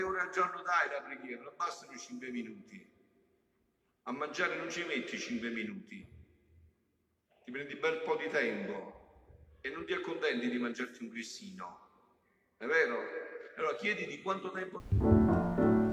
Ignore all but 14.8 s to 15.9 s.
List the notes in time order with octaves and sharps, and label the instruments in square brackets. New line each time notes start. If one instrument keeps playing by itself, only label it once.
[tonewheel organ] G2
[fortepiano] A2 F#3 A3 D4
[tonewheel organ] F#2
[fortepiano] A#1
A2 F#3 A3 D4